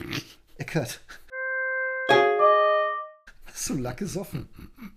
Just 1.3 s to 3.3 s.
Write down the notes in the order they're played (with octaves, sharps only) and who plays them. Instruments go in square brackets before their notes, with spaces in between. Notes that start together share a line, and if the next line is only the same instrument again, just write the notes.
[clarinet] C5
[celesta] F#4 F5 [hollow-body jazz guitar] G#4 C#5
[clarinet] D#5 [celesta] D6